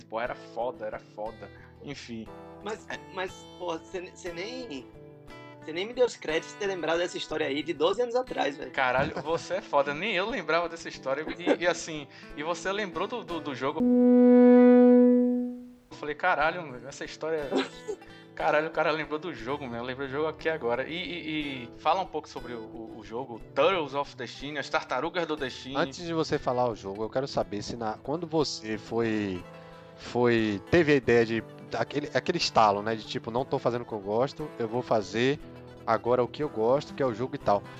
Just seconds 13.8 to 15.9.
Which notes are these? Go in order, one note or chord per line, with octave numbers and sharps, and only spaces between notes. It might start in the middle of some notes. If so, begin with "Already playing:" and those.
Already playing: B3